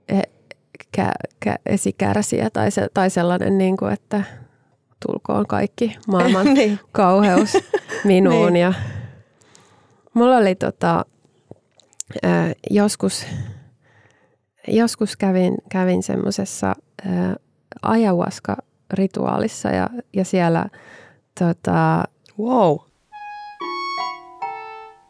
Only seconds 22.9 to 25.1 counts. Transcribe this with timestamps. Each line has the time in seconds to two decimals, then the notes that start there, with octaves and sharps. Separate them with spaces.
23.13 G#5
23.61 D#4 F4 C#6
23.98 F5 F#5 B5
24.42 A4 G5 A#5